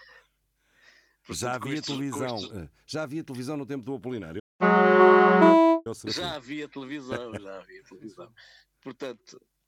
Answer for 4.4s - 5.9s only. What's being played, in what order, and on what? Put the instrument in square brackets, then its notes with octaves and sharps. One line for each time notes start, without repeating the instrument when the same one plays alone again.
[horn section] F#3 G#3
[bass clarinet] F#4
E4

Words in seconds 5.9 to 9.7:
eu sei. Já havia televisão, já havia televisão. Portanto,